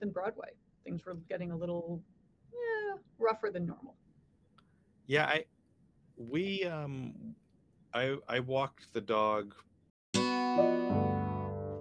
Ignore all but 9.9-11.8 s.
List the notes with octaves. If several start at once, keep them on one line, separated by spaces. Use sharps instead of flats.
B3 F#4
F3 D5 D#5
D2 G2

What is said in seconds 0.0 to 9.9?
and Broadway. Things were getting a little, yeah, rougher than normal. Yeah, I we um I I walked the dog